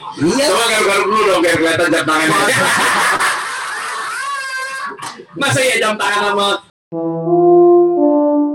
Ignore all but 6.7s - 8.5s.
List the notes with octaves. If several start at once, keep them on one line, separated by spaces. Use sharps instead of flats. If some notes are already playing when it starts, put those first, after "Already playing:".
E3
F4
D4